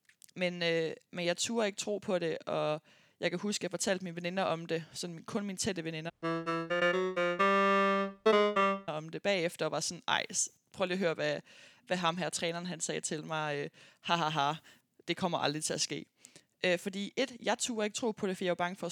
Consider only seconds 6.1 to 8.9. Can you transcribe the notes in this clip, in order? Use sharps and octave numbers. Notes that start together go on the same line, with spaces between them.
E3
E3
F3
F3
F#3
F3
G3
A3
G#3
G3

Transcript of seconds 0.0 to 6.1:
men, øh, men jeg turde ikke tro på det, og jeg kan huske, at jeg fortalte mine veninder om det, sådan kun mine tætte veninder